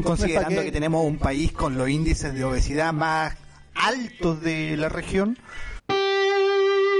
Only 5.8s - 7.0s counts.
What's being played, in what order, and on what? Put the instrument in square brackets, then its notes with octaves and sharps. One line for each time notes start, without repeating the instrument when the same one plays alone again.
[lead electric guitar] G4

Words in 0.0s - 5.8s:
Considerando pa' que tenemos un país con los índices de obesidad más altos de la región,